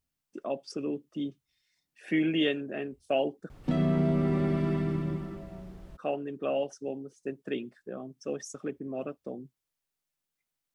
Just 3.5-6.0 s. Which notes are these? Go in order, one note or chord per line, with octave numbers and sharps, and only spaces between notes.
E1 D#3 F#3 G3 B3 E4 E5